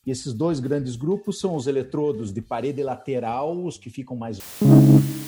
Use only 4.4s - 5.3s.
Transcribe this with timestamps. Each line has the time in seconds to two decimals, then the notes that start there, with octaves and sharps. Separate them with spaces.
4.62 G#3
4.65 C#3
4.68 E4
4.71 D#4
4.74 C4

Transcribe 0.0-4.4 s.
E esses dois grandes grupos são os eletrodos de parede lateral, os que ficam mais